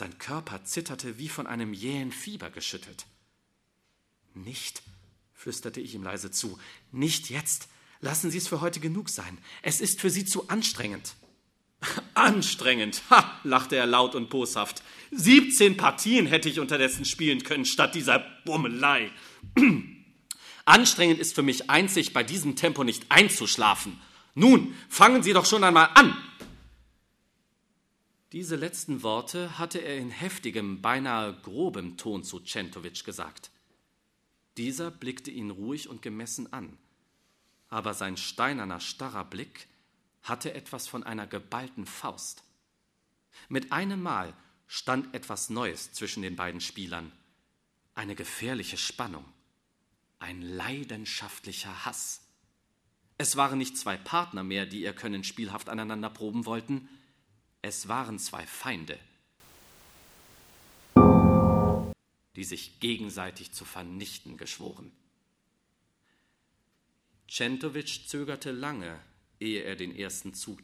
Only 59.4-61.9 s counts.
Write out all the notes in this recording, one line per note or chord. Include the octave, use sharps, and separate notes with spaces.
F1 E2 G#2 F3 C4 D6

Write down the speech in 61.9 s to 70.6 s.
die sich gegenseitig zu vernichten geschworen. Centovic zögerte lange, ehe er den ersten Zug